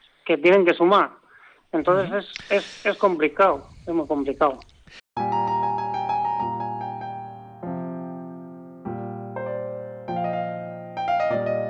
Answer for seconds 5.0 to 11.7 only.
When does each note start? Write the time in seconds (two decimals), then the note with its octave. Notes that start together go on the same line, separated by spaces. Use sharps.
5.16 A#2 G3 G#5
5.32 A#5
5.47 A#5
5.63 G#5
5.78 G#5
5.94 G5
6.09 G#5
6.25 A#5
6.39 A#2 G3 A#5
6.60 G#5
6.81 G5
7.01 G5
7.63 C3 F3
8.85 A#2 G3
9.36 C5
9.46 D5
10.08 A#2 F3 G5
10.16 F5
10.24 D#5
10.33 F5
10.97 G5
11.08 F5
11.20 D#5
11.30 A#2 G3 D5
11.46 D#5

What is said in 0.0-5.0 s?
que tienen que sumar. Entonces es, es, es complicado, es muy complicado.